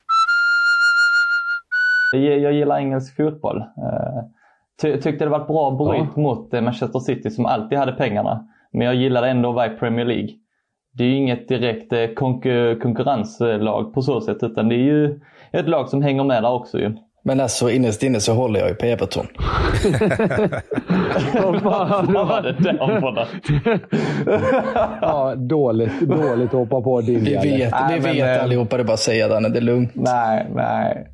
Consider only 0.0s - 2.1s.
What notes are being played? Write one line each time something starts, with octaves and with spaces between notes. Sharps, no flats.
E6
F6
F#6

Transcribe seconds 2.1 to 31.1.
Jag, jag gillar engelsk fotboll. Eh, ty, tyckte det var ett bra bryt ja. mot eh, Manchester City som alltid hade pengarna. Men jag gillade ändå att vara i Premier League. Det är ju inget direkt eh, konkur konkurrenslag på så sätt utan det är ju ett lag som hänger med där också ju. Men alltså innerst inne så håller jag ju på Everton. Vad var det där för ja, dåligt, dåligt att hoppa på din Vi vet, nej, vi vet men, eh, allihopa, det är bara att säga Danne. Det är lugnt. Nej, nej.